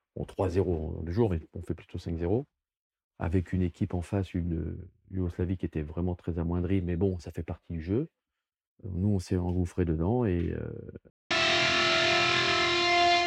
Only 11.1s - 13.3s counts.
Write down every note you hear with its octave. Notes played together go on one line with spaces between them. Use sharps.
F4 E5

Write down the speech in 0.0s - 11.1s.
en 3-0 le jour, mais on fait plutôt 5-0 avec une équipe en face, une Yougoslavie qui était vraiment très amoindrie, mais bon, ça fait partie du jeu. Euh, Nous, on s'est engouffré dedans et, euh,